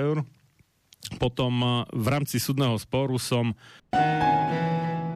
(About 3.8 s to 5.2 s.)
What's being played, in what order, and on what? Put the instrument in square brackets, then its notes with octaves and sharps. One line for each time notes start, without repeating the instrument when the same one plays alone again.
[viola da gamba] D#3 [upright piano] F#5
[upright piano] G#5
[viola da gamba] E3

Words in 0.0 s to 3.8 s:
eur. Potom eh, v rámci súdneho sporu som